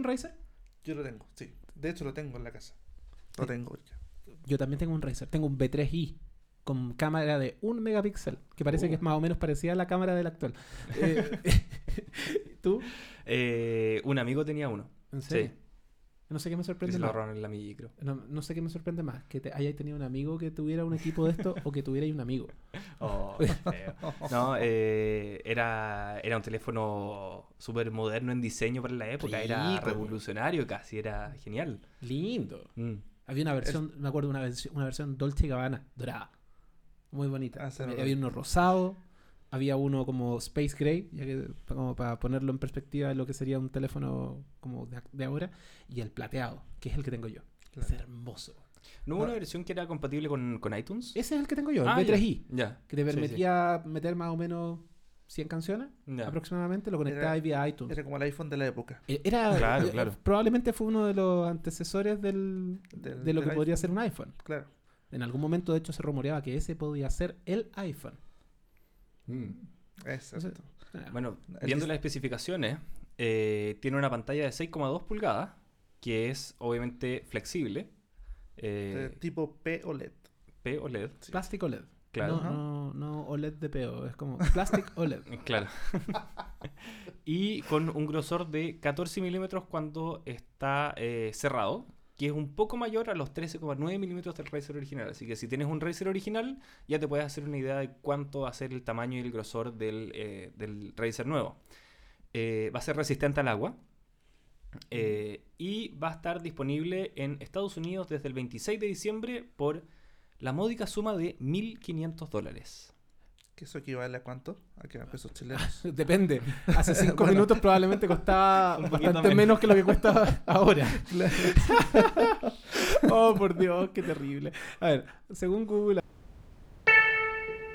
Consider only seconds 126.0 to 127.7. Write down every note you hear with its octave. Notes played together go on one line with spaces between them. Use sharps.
A4